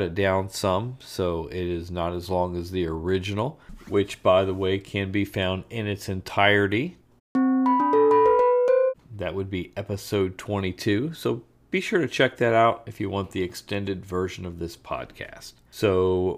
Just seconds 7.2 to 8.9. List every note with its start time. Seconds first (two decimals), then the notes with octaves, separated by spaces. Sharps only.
7.35 C4
7.66 B5
7.80 D4
7.93 A4
8.11 B5
8.26 B4
8.39 B4
8.68 C5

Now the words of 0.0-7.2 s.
it down some, so it is not as long as the original, which, by the way, can be found in its entirety.